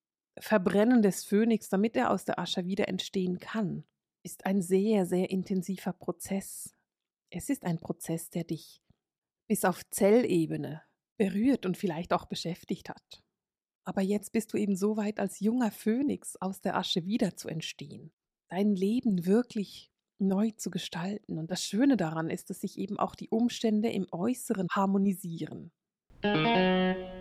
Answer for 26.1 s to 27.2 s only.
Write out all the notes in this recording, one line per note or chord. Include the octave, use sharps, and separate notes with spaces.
G#3
D#3
A#3
F#3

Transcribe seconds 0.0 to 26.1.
Verbrennen des Phönix, damit er aus der Asche wieder entstehen kann, ist ein sehr, sehr intensiver Prozess. Es ist ein Prozess, der dich bis auf Zellebene berührt und vielleicht auch beschäftigt hat. Aber jetzt bist du eben so weit, als junger Phönix aus der Asche wieder zu entstehen, dein Leben wirklich neu zu gestalten. Und das Schöne daran ist, dass sich eben auch die Umstände im Äußeren harmonisieren.